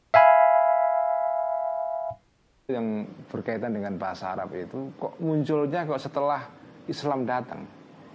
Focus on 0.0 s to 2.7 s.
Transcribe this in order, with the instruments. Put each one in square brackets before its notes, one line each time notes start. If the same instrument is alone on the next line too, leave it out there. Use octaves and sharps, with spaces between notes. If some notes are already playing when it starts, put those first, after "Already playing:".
[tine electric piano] E5 F5 G#5 B5